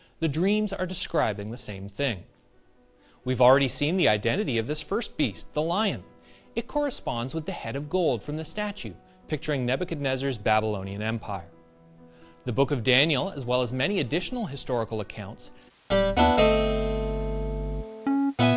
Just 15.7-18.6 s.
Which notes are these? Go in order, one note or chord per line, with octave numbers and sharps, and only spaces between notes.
D1 G3 G4
D#2 B3 D4 E4
G1 A3 C4 D#5
C#4
A#2 B3 E5 G#5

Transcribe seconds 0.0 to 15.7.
the dreams are describing the same thing. We've already seen the identity of this first beast, the lion. It corresponds with the head of gold from the statue, picturing Nebuchadnezzar's Babylonian Empire. The book of Daniel, as well as many additional historical accounts,